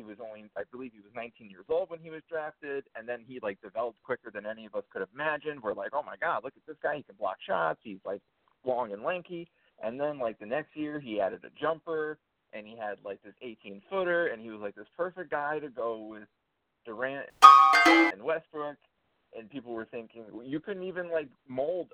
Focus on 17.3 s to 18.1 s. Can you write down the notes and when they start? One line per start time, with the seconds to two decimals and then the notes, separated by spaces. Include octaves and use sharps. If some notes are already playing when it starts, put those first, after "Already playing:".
17.42 G5 C#6 D#6
17.73 F5 G6
17.86 E4 C5 D5 G#5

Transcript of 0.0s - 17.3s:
was only I believe he was 19 years old when he was drafted, and then he like developed quicker than any of us could have imagined. We're like, oh my god, look at this guy. He can block shots. He's like long and lanky. And then like the next year he added a jumper and he had like this 18 footer and he was like this perfect guy to go with Durant